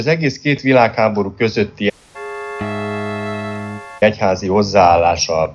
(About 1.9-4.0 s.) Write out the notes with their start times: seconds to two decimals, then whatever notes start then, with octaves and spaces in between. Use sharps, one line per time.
2.15 G#4 C#5 F5 A5
2.61 G#2 E5